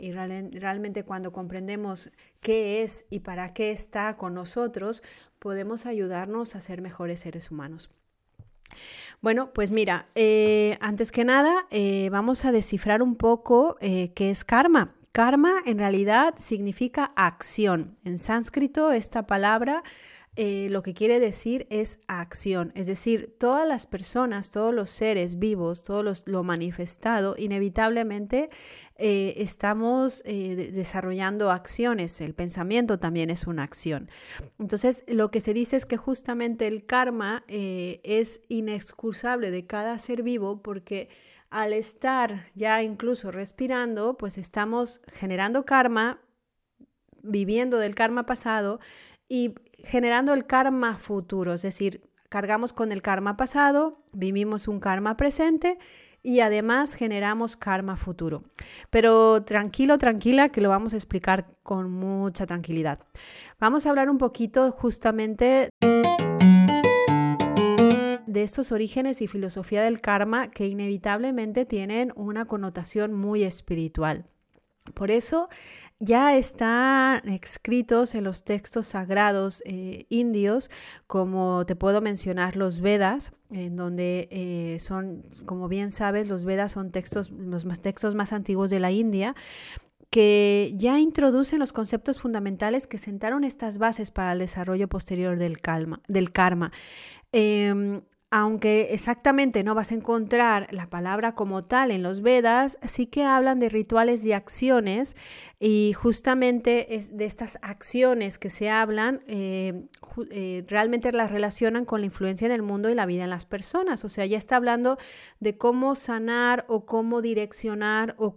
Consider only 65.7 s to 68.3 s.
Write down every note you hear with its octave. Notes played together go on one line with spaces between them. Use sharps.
A#3
F4
E2
F#3
D4
B4
D3
D2
G#3
A#3
B3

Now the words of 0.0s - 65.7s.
y realmente cuando comprendemos qué es y para qué está con nosotros, podemos ayudarnos a ser mejores seres humanos. Bueno, pues mira, eh, antes que nada, eh, vamos a descifrar un poco eh, qué es karma. Karma en realidad significa acción. En sánscrito esta palabra eh, lo que quiere decir es acción, es decir, todas las personas, todos los seres vivos, todo lo manifestado, inevitablemente eh, estamos eh, desarrollando acciones, el pensamiento también es una acción. Entonces, lo que se dice es que justamente el karma es inexcusable de cada ser vivo porque al estar ya incluso respirando, pues estamos generando karma, viviendo del karma pasado y generando el karma futuro, es decir, cargamos con el karma pasado, vivimos un karma presente y además generamos karma futuro. Pero tranquilo, tranquila, que lo vamos a explicar con mucha tranquilidad. Vamos a hablar un poquito justamente